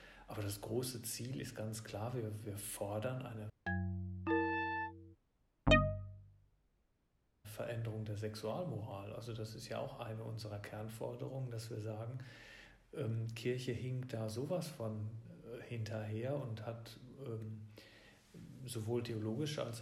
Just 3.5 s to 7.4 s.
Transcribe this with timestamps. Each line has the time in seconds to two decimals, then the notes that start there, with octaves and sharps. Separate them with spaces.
3.66 F#2 F#3 G#6
4.27 E4 A#4 A5
5.67 G1 D#5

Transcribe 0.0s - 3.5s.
Aber das große Ziel ist ganz klar, wir, wir fordern eine